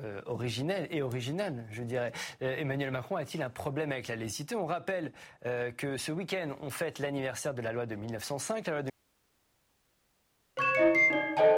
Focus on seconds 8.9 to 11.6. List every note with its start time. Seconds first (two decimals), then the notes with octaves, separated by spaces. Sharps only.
10.57 C5 C#6 G#6 E7
10.75 E4 D#5 C#7
10.95 C7
11.10 D#4 D5
11.37 A4 C5 D5 D#5 G5 A5